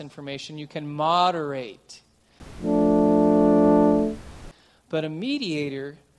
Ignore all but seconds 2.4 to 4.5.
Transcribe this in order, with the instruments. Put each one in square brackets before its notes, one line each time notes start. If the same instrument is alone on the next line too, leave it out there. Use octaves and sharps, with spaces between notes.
[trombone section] F3 A3 D4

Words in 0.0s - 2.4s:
information. You can moderate.